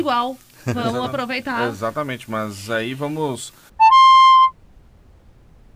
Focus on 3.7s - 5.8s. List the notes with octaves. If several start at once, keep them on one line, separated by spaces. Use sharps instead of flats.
A5
C6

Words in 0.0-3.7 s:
igual. Vamos aproveitar. Exatamente, mas aí vamos